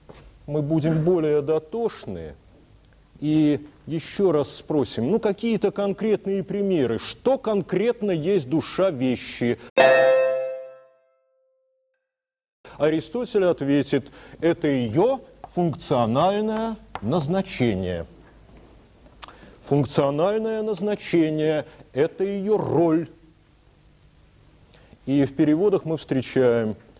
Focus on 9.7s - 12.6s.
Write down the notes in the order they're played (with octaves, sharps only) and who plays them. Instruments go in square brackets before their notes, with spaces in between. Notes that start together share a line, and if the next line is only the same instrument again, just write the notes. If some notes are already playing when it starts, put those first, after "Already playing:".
[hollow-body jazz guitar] C5 E5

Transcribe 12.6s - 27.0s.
Аристотель ответит, это ее функциональное назначение. Функциональное назначение– это ее роль. И в переводах мы встречаем